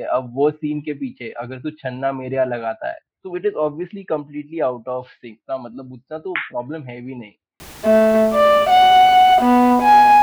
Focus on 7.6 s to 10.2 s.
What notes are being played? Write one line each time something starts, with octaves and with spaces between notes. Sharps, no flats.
A3
D5
F#5
B3
G#5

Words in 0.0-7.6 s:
अब वो सीन के पीछे अगर तू छन्ना मेरे यहाँ लगाता है तो it is obviously completely out of sync ना मतलब उतना तो प्रॉब्लम है भी नहीं